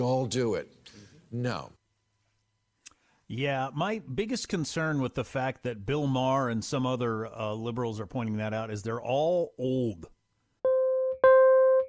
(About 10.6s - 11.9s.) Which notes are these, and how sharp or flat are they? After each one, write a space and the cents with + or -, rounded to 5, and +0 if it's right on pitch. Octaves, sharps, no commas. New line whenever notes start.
C5 -10
C5 +0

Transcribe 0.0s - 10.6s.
all do it. No. Yeah, my biggest concern with the fact that Bill Maher and some other uh, liberals are pointing that out is they're all old.